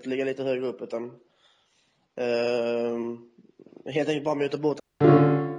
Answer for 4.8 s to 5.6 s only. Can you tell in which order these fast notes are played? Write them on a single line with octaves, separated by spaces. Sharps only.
D3 F4 C#4